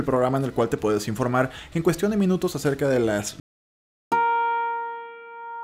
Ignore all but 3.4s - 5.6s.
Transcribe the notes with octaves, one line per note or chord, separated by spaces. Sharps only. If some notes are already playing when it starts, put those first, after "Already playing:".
A#4